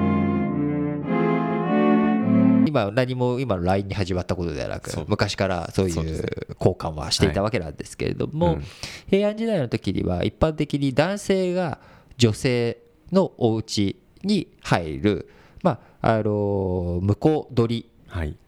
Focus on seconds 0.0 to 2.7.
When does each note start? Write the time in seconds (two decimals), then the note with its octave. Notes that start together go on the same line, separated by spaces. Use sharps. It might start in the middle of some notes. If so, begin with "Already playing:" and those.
Already playing: F#2 D#3 G#3 C4 F4
0.47 F2 D3 F3
1.04 E3 A3 C4 F4 G#4
1.61 F3 A3 D4 F#4
2.18 A2 F#3 A3 C4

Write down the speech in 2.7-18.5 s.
今何も今の LINE に始まったことではなく昔からそういう交換はしていたわけなんですけれども、うん。平安時代の時には一般的に男性が女性のお家に入る、まあ、あの婿取りはい。